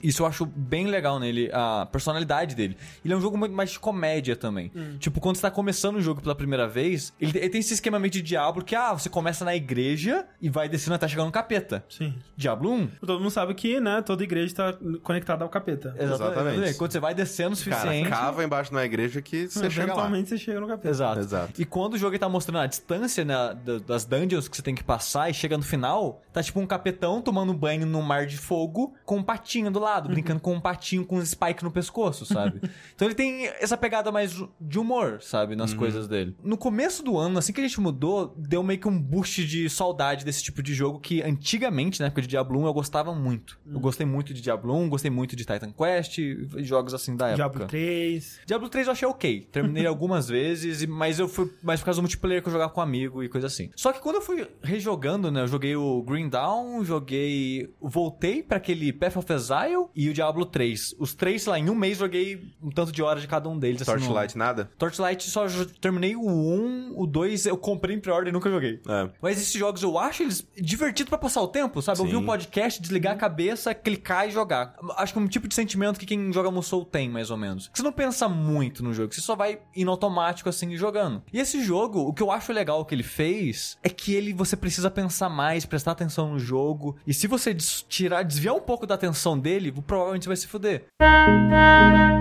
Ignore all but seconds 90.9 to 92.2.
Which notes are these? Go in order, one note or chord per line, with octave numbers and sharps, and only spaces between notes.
B1 D#4
B2 G#3
B1 D#4
B2 G#3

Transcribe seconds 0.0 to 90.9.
Isso eu acho bem legal nele, a personalidade dele. Ele é um jogo muito mais de comédia também. Tipo, quando você tá começando o jogo pela primeira vez, ele, ele tem esse esquema meio de Diablo que, ah, você começa na igreja e vai descendo até chegar no capeta. Sim. Diablo 1. Todo mundo sabe que, né, toda igreja tá conectada ao capeta. Exatamente. Quando você vai descendo o Cara, suficiente. cava embaixo na igreja que você chega lá. Eventualmente você chega no capeta. Exato. Exato. E quando o jogo tá mostrando a distância né, da- das dungeons que você tem que passar e chega no final, tá tipo um capetão tomando banho num mar de fogo com um patinho do lado, brincando com um patinho com um spike no pescoço, sabe? então ele tem essa pegada mais de humor, sabe, nas coisas dele. No começo do ano, assim que a gente mudou, deu meio que um boost de saudade desse tipo de jogo que antigamente, na época de Diablo 1, eu gostava muito. Eu gostei muito de Diablo 1, gostei muito de Titan Quest, e jogos assim da época. Diablo 3. Diablo 3 eu achei ok. Terminei algumas vezes, mas eu fui mais por causa do multiplayer que eu jogava com um amigo e coisa assim. Só que quando eu fui rejogando, né? Eu joguei o Green Dawn, joguei. Voltei pra aquele Path of Exile e o Diablo 3. Os três, sei lá, em um mês joguei um tanto de horas de cada um deles. assim, no- Torchlight, nada? Torchlight só terminei o 1, o 2 eu comprei em pre-order e nunca joguei. É. Mas esses jogos eu acho eles divertidos pra passar o tempo, sabe? Ouvir um podcast, desligar a cabeça, clicar e jogar. Acho que é um tipo de sentimento que quem joga Musou tem, mais ou menos. Você não pensa muito no jogo, você só vai indo automático assim jogando. E esse jogo, o que eu acho legal que ele fez é que ele você precisa pensar mais, prestar atenção no jogo. E se você tirar, desviar um pouco da atenção dele, provavelmente você vai se fuder.